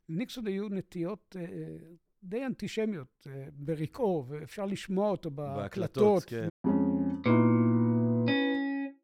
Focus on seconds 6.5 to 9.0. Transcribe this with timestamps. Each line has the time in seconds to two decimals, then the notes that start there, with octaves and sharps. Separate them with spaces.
6.64 F2 G#3 C#4
7.26 A#2 B3 D#4 E4
8.28 C#4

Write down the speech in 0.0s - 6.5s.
לניקסון היו נטיות די אנטישמיות אה, ברקעו, ואפשר לשמוע אותו בהקלטות, כן.